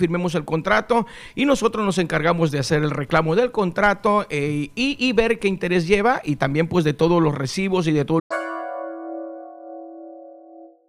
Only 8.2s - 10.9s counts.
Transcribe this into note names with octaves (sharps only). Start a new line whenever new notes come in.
E4 B4 C#5 D5 F5 F#5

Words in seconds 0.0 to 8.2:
firmemos el contrato y nosotros nos encargamos de hacer el reclamo del contrato eh, y, y ver qué interés lleva y también pues de todos los recibos y de todo